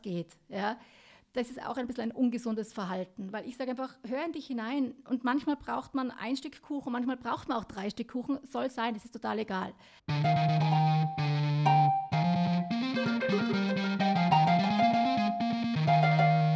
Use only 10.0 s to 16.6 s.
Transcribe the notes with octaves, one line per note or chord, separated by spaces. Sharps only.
D3
D#3 F5 G#5
D#3
D#3
D#3 G#5
G5 A#5
D3
G5 A#5
D#3 F5 G#5
F3
F3
F3
A#3
C4
A#3 C5
A#3 A#4 D5
C5
G3 G#4
A#3 A#4
G#4
G3 A#4
C5
G3
A#4
G3 D#5 G5
F3 F5 G#5
D#3 G5 A#5
F3 F5 G#5
G3
F5 G#5
G#3
A#3 F5 G#5
A#3 F5 G#5
C4
G#3
A#3
A#3
A#3
D#3
D#3 F5 G#5
D5 F5
D5 F5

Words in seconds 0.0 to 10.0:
geht. Ja? Das ist auch ein bisschen ein ungesundes Verhalten, weil ich sage einfach, hör in dich hinein und manchmal braucht man ein Stück Kuchen, manchmal braucht man auch drei Stück Kuchen, soll sein, das ist total egal.